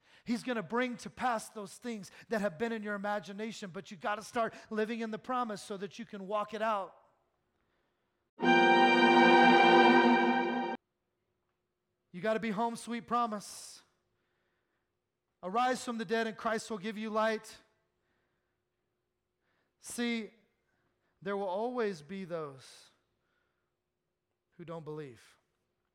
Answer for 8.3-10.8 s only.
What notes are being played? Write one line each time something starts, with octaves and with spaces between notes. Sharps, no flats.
F3 G3 A#3 B3 G5 A#5